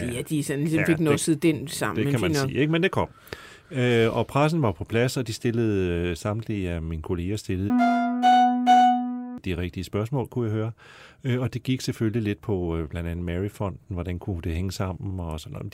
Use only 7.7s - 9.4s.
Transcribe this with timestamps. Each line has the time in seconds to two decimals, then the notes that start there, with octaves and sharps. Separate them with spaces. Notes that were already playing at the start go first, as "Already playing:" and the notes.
Already playing: B3
7.79 F5
8.23 F#5
8.67 F#5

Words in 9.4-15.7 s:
de rigtige spørgsmål, kunne jeg høre. Øh, og det gik selvfølgelig lidt på øh, blandt andet Maryfonden, hvordan kunne det hænge sammen og sådan noget.